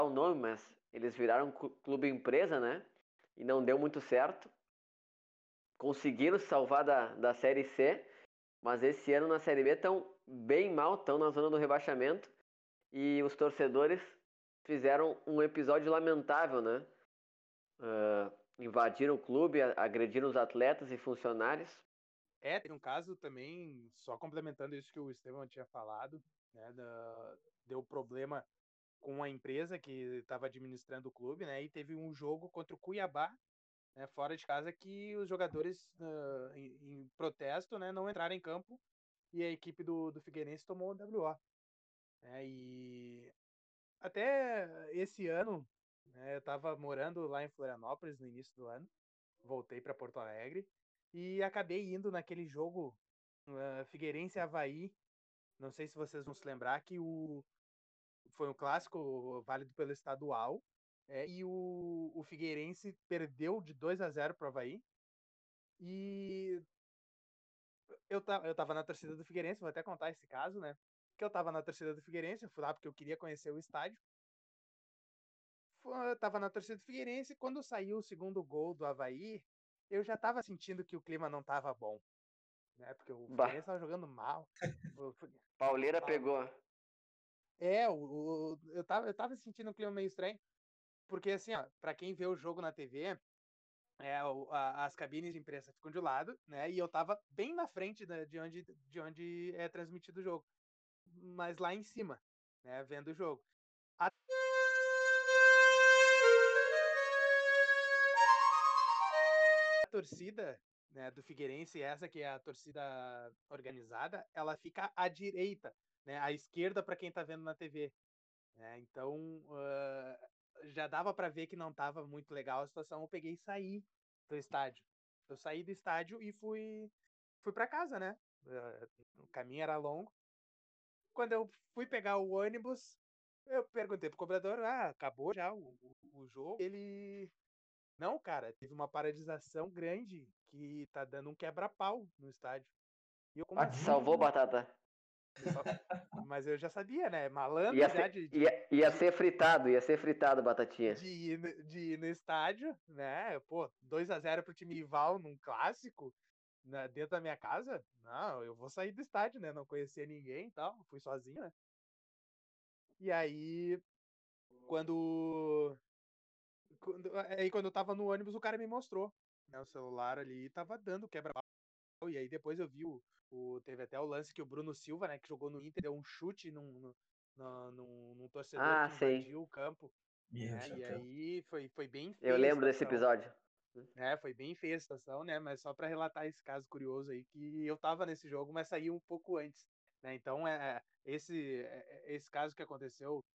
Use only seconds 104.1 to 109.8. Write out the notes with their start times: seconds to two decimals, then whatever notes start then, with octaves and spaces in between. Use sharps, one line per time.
104.29 C5
105.26 C5
106.22 A#4
106.38 C5
106.54 C#5
106.71 D#5
106.95 C#5
108.15 A#5
108.27 C6
108.39 C#6
108.51 D#6
108.63 C#6
108.75 C6
108.87 A#5
109.00 G5
109.12 D#5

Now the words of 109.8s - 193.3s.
torcida né, do Figueirense, essa que é a torcida organizada, ela fica à direita, né? À esquerda para quem tá vendo na TV. Né? Então, uh, já dava para ver que não estava muito legal a situação, eu peguei e saí do estádio. Eu saí do estádio e fui fui para casa, né? Eh, o caminho era longo. Quando eu fui pegar o ônibus, eu perguntei pro cobrador: "Ah, acabou já o, o, o jogo?" Ele não, cara, teve uma paralisação grande que tá dando um quebra-pau no estádio. E eu, ah, te salvou, Batata. Mas eu já sabia, né? Malandro ia ser, de, de, ia, ia ser fritado, ia ser fritado, Batatinha. De ir, de ir no estádio, né? Pô, 2x0 pro time rival num clássico, né? dentro da minha casa. Não, eu vou sair do estádio, né? Não conhecia ninguém e tal. Fui sozinho, né? E aí, quando. quando aí, quando eu tava no ônibus, o cara me mostrou. Né, o celular ali tava dando quebra e aí depois eu vi o, o, teve até o lance que o Bruno Silva, né, que jogou no Inter, deu um chute num, num, num, num torcedor ah, que invadiu o campo. Né, e aí foi, foi bem Eu lembro desse episódio. É, foi bem feia a situação, né? Mas só para relatar esse caso curioso aí, que eu tava nesse jogo, mas saí um pouco antes. Né? Então, é, esse, é, esse caso que aconteceu